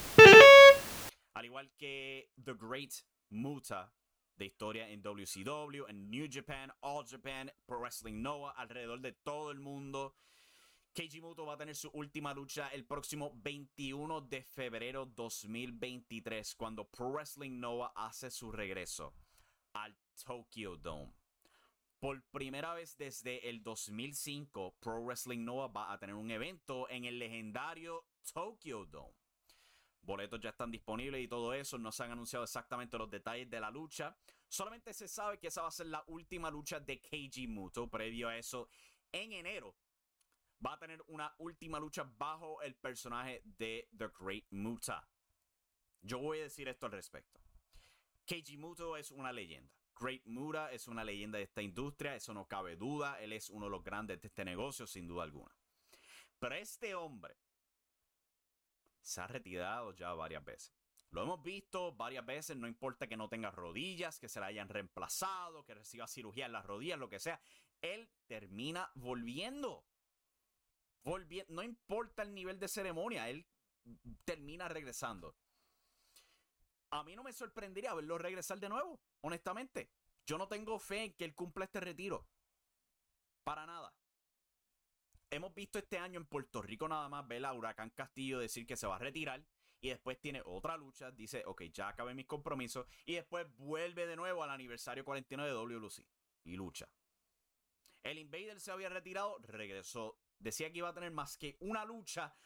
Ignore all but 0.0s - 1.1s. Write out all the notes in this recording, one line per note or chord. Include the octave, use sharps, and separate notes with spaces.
A4
G4
A4
C#5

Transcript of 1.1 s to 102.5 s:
al igual que The Great Muta de historia en WCW, en New Japan, All Japan, Pro Wrestling Noah, alrededor de todo el mundo. Keiji Muto va a tener su última lucha el próximo 21 de febrero 2023, cuando Pro Wrestling Noah hace su regreso al Tokyo Dome. Por primera vez desde el 2005, Pro Wrestling Noah va a tener un evento en el legendario Tokyo Dome. Boletos ya están disponibles y todo eso. No se han anunciado exactamente los detalles de la lucha. Solamente se sabe que esa va a ser la última lucha de Keiji Muto. Previo a eso, en enero va a tener una última lucha bajo el personaje de The Great Muta. Yo voy a decir esto al respecto. Keiji Muto es una leyenda. Great Muta es una leyenda de esta industria, eso no cabe duda, él es uno de los grandes de este negocio, sin duda alguna. Pero este hombre se ha retirado ya varias veces. Lo hemos visto varias veces, no importa que no tenga rodillas, que se la hayan reemplazado, que reciba cirugía en las rodillas, lo que sea, él termina volviendo. Volviendo, no importa el nivel de ceremonia, él termina regresando. A mí no me sorprendería verlo regresar de nuevo honestamente. Yo no tengo fe en que él cumpla este retiro. Para nada. Hemos visto este año en Puerto Rico nada más ver a Huracán Castillo decir que se va a retirar. Y después tiene otra lucha. Dice, ok, ya acabé mis compromisos. Y después vuelve de nuevo al aniversario 49 de WLC. Y lucha. El Invader se había retirado, regresó decía que iba a tener más que una lucha